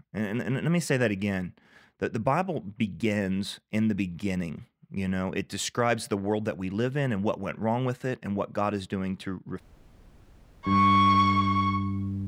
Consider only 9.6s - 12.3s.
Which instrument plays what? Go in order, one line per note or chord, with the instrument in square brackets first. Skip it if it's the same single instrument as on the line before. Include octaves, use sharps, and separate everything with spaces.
[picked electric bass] G2 [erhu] C#6